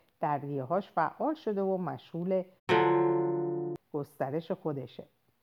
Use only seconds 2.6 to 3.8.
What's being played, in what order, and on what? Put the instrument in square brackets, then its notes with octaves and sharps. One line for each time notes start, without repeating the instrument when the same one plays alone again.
[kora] D3 F3 F#3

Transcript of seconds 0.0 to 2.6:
در ریهاش فعال شده و مشغول